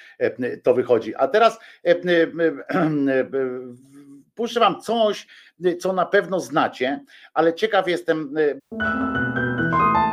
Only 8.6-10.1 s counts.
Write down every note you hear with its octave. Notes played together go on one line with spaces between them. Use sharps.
A3
F#6
E6
C4
E6
B2 F#6
B2 G6
E3 F#6
C6
A3 D#6
A5